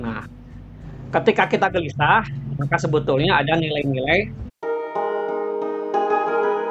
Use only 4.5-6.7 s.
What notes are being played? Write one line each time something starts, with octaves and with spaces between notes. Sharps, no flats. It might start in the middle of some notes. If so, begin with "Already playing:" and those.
D#4 A#4
G#3
D#4
D#4
G#3 G#4
G#4
G#3 A#4
B4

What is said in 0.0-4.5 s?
Nah, ketika kita gelisah, maka sebetulnya ada nilai-nilai